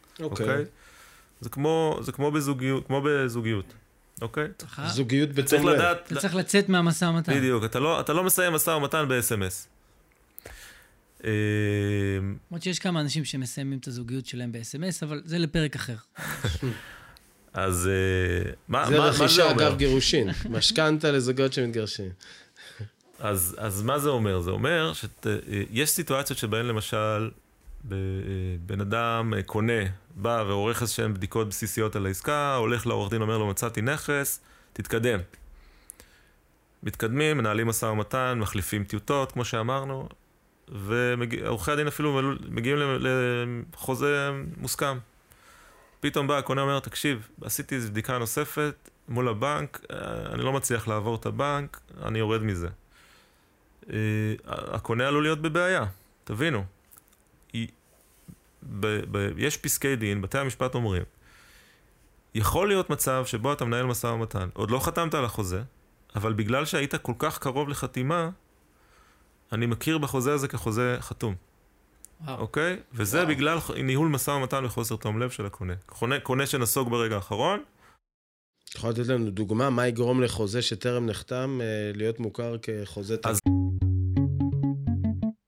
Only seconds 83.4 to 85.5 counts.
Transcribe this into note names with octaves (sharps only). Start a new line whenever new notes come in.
F#2 C#4
F#2
C#3 C#4
C#4
C#3
C#4
F#2 A#3
A3
A3